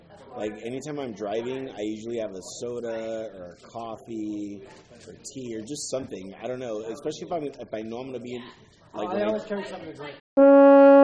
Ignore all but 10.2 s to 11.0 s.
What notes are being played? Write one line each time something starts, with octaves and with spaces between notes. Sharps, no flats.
C#4